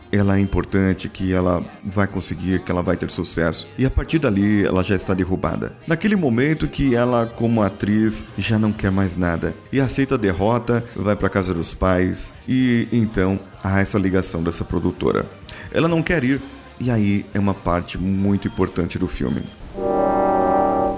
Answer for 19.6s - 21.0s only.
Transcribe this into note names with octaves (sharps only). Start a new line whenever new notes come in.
F#2 A#2 D#3 F#3 G3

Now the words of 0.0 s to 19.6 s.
ela é importante, que ela vai conseguir, que ela vai ter sucesso. E a partir dali ela já está derrubada. Naquele momento que ela, como atriz, já não quer mais nada e aceita a derrota, vai para casa dos pais e então há essa ligação dessa produtora. Ela não quer ir e aí é uma parte muito importante do filme.